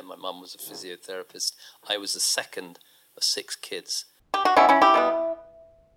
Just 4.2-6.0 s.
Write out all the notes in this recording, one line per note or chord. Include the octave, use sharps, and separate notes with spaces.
G4
F#4
B2 G3 B3 C#4 E4
C#4 E4
E4 G4
B2 G3 B3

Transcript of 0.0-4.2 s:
My mum was a physiotherapist. I was the second of six kids,